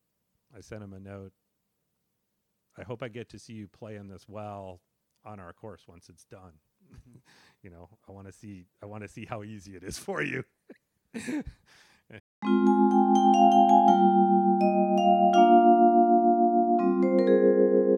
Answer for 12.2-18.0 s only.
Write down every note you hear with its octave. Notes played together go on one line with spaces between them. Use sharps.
G#3 C4 F4
G#5
G5
G5
F5
G5
G#5
G3 A#3 F4 G5
D#5
F5
A#3 D4 F4 F5
G3 C4 F4
C5
A#4
G#4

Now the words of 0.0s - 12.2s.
I sent him a note. I hope I get to see you playing this well on our course once it's done. you know, I want to see I want to see how easy it is for you. you